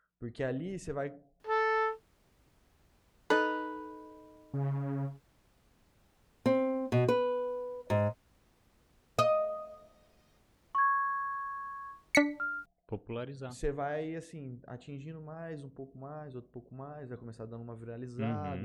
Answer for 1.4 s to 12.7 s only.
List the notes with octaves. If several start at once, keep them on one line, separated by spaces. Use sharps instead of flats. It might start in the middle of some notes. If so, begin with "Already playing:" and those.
A4
D#4 A4 B4
C#3
C4
B2
B4
G#2
D#5
C#6 G#6
D4 B6 C#7
F6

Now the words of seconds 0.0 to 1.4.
Porque ali você vai